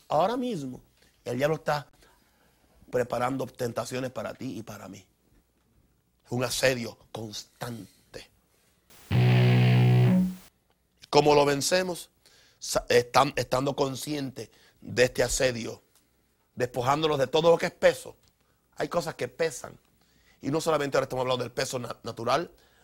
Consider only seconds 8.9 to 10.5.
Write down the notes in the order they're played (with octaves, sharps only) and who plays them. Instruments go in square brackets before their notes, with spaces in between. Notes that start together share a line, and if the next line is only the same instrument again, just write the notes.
[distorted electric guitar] B1 G2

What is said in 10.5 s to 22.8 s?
¿Cómo lo vencemos? Estando conscientes de este asedio, despojándonos de todo lo que es peso. Hay cosas que pesan. Y no solamente ahora estamos hablando del peso natural,